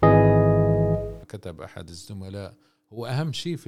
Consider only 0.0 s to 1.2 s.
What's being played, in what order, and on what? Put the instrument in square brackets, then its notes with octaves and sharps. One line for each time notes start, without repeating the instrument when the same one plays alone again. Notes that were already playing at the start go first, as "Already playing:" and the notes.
[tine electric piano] G#1 E3 G#4 D#5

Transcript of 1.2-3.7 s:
كتب أحد الزملاء هو أهم شيء في